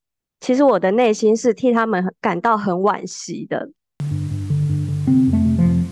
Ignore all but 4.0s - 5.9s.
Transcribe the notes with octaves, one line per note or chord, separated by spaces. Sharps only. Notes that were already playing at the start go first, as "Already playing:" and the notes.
Already playing: D3
G2
G2
D3
G2
D3
C3 C4
F2
A3
C3
F3
F2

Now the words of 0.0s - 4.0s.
其实我的内心是替他们感到很惋惜的，